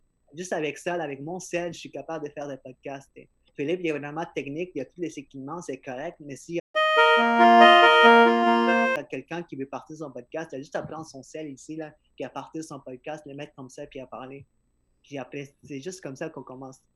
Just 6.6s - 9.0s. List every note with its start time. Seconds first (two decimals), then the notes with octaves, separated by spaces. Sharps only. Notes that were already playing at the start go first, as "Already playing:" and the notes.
6.75 D#5
6.97 A#4
7.18 A#3
7.39 F4
7.60 D#5
7.82 A#4
8.04 A#3
8.26 F4
8.46 A#3
8.67 C5